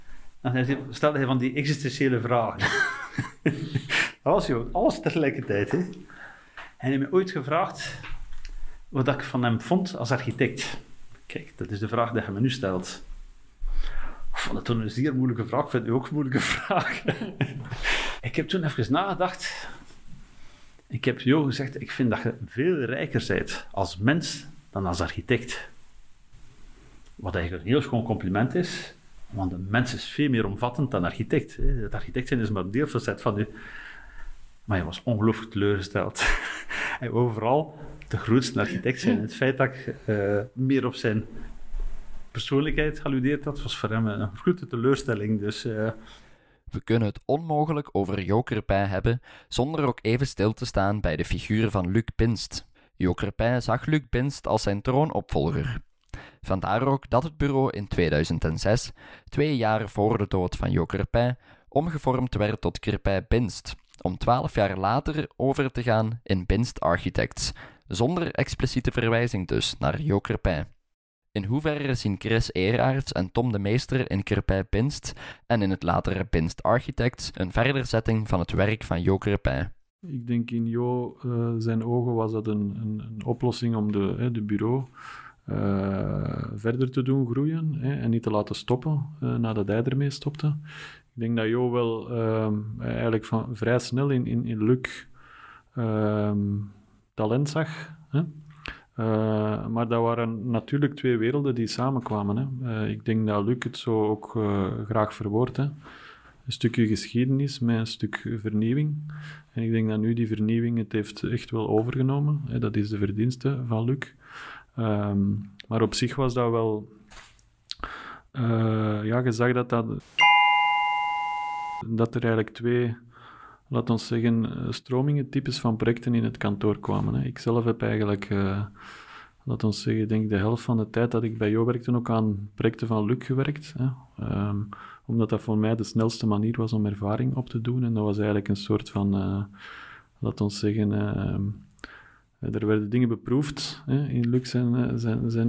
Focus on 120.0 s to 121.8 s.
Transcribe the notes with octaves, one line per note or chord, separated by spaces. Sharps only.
G#5 B5 C7 F7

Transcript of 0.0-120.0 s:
En stelde hij van die existentiële vragen. dat was Jo. Alles tegelijkertijd. Hè? En hij heeft me ooit gevraagd wat ik van hem vond als architect. Kijk, dat is de vraag die hij me nu stelt. Ik vond het een zeer moeilijke vraag. Ik vind het ook een moeilijke vraag. Ik heb toen even nagedacht. Ik heb Jo gezegd, ik vind dat je veel rijker bent als mens dan als architect. Wat eigenlijk een heel schoon compliment is, want een mens is veel meer omvattend dan architect. Het architect zijn is maar een deelfacet van u. Maar je was ongelooflijk teleurgesteld. en overal de grootste architect zijn. Het feit dat ik uh, meer op zijn persoonlijkheid gealludeerd had, was voor hem een grote teleurstelling. Dus... Uh, we kunnen het onmogelijk over Jokerpij hebben zonder ook even stil te staan bij de figuur van Luc Pinst. Jokerpij zag Luc Pinst als zijn troonopvolger. Vandaar ook dat het bureau in 2006, twee jaar voor de dood van Jo Crepin, omgevormd werd tot Crepin Binst, om twaalf jaar later over te gaan in Binst Architects, zonder expliciete verwijzing dus naar Jo Crepin. In hoeverre zien Chris Eeraerts en Tom de Meester in Crepin Binst en in het latere Binst Architects een verderzetting van het werk van Jo Crepin? Ik denk in Jo uh, zijn ogen was dat een, een, een oplossing om de, hè, de bureau uh, verder te doen groeien hè, en niet te laten stoppen uh, nadat hij ermee stopte. Ik denk dat Jo wel eigenlijk van, vrij snel in, in, in Luc talent zag. Hè. Uh, maar dat waren natuurlijk twee werelden die samenkwamen. Hè. Uh, ik denk dat Luc het zo ook uh, graag verwoordt. Een stukje geschiedenis met een stuk vernieuwing. En ik denk dat nu die vernieuwing het heeft echt wel overgenomen. Hè. Dat is de verdienste van Luc. Um, maar op zich was dat wel... ja, je zag dat, dat,